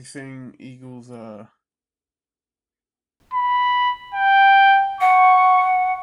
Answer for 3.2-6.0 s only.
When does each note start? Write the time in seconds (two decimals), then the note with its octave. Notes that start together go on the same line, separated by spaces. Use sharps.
3.34 B5
4.15 G5
5.01 F#5 C#6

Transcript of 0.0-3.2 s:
saying Eagles. Uh,